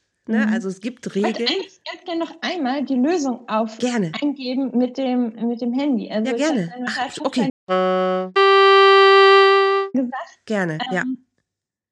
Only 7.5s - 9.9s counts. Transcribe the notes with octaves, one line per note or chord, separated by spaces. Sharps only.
F#3
G4